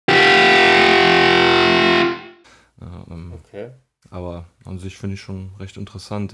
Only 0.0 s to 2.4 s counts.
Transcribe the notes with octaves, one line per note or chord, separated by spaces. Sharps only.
F4 G4